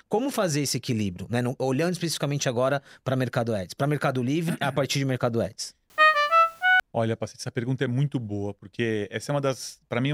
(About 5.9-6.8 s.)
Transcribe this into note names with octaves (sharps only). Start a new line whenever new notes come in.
D#5
D5
E5
F#5